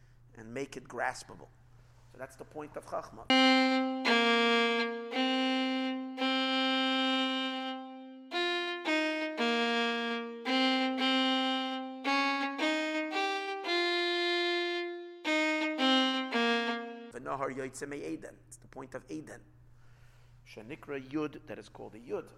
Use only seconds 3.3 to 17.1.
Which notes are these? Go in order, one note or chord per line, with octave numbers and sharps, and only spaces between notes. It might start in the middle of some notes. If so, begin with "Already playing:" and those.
Already playing: C4
A#3
C4
C4
F4
D#4
A#3
C4
C4
C#4
D#4
G4
F4
D#4
C4
A#3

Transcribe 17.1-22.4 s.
V'nahar Eden. It's the point of Eden. Shanikra Yud, that is called a Yud.